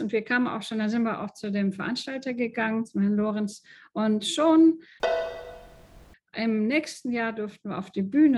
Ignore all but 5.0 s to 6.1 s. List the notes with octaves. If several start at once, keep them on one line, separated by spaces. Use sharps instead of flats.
B4 E5 F5